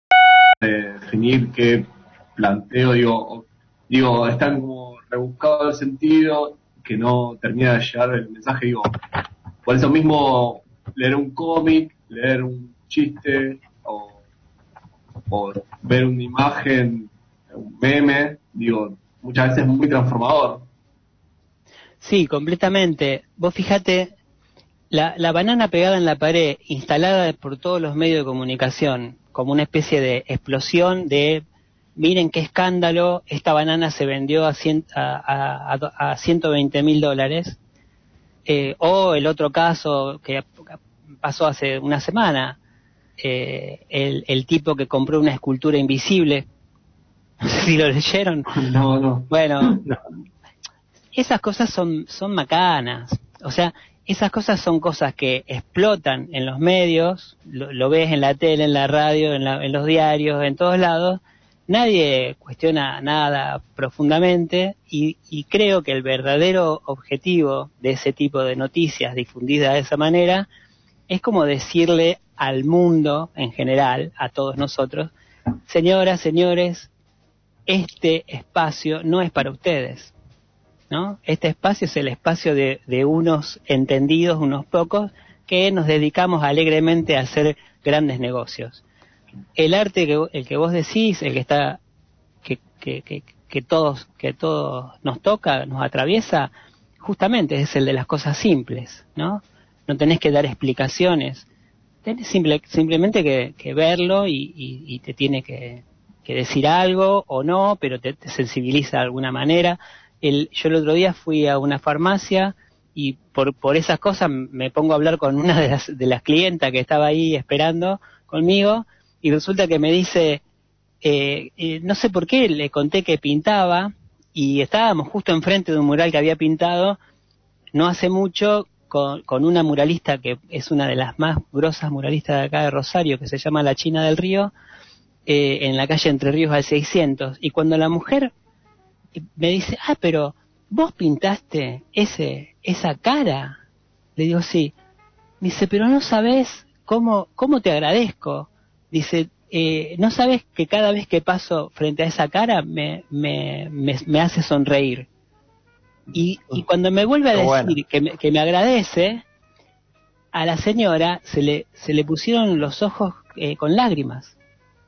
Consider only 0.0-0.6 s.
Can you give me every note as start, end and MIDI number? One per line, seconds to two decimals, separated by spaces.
0.11 0.53 78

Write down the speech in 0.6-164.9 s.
de definir qué planteo, digo, digo, están como rebuscado el sentido que no termina de llegar el mensaje, digo, por eso mismo leer un cómic leer un chiste o, ver una imagen, un meme, digo, muchas veces es muy transformador. Sí, completamente. Vos fíjate, la, la banana pegada en la pared, instalada por todos los medios de comunicación, como una especie de explosión de, miren qué escándalo, esta banana se vendió a, a, a, a 120 mil dólares, eh, o el otro caso que pasó hace una semana. Eh, el, tipo que compró una escultura invisible. No sé si lo leyeron. No, no. Bueno, esas cosas son, son macanas. O sea, esas cosas son cosas que explotan en los medios, lo, ves en la tele, en la radio, en, los diarios, en todos lados. Nadie cuestiona nada profundamente y, y creo que el verdadero objetivo de ese tipo de noticias difundidas de esa manera es como decirle al mundo en general, a todos nosotros, señoras, señores, este espacio no es para ustedes, ¿no? Este espacio es el espacio de, unos entendidos, unos pocos, que nos dedicamos alegremente a hacer grandes negocios. El arte que el que vos decís, el que está que, que, que todos que todos nos toca, nos atraviesa, justamente es el de las cosas simples, ¿no? No tenés que dar explicaciones, tenés simple, simplemente que, verlo y, te tiene que, decir algo o no, pero te, sensibiliza de alguna manera. Yo el otro día fui a una farmacia y por, por esas cosas me pongo a hablar con una de las, de las clientas que estaba ahí esperando conmigo y resulta que me dice, eh, eh, no sé por qué, le conté que pintaba y estábamos justo enfrente de un mural que había pintado no hace mucho con, con, una muralista que es una de las más grosas muralistas de acá de Rosario, que se llama La China del Río, eh, en la calle Entre Ríos al 600. Y cuando la mujer me dice, ah, pero vos pintaste ese, esa cara, le digo, sí. Me dice, pero no sabes cómo, cómo te agradezco. Dice, eh, no sabes que cada vez que paso frente a esa cara me, me, me, hace sonreír. Y, y, cuando me vuelve a decir que, me, que me agradece, a la señora se le, se le pusieron los ojos eh, con lágrimas.